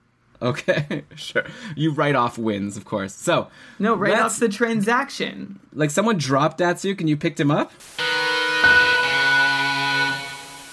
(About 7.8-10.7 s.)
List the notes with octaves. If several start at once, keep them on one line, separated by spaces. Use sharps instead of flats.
D#3 B4
D#4 E4 F#6
C#3